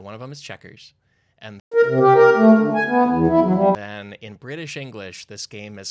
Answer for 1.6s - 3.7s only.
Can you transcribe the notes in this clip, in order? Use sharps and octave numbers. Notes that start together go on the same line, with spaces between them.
A#4
C3
G4
A#4
A3
D3
G#5
B3
E2
E4
F#3
G3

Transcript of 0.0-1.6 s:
one of them is checkers, and